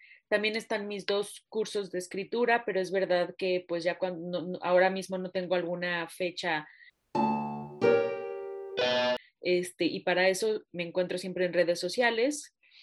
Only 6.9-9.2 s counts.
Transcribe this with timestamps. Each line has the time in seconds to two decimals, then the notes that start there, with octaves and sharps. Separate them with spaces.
7.15 D2 A5
7.81 G4 A#4 C#5
8.79 B4 D#5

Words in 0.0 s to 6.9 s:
También están mis dos cursos de escritura, pero es verdad que pues ya cuando ahora mismo no tengo alguna fecha